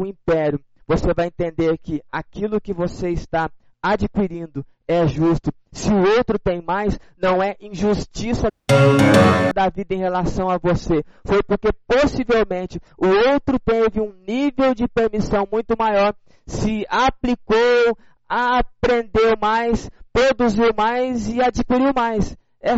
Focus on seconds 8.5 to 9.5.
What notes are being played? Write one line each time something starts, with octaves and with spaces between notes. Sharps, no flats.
C#3
G#2
F#2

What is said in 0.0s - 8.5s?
um império, você vai entender que aquilo que você está adquirindo é justo. Se o outro tem mais, não é injustiça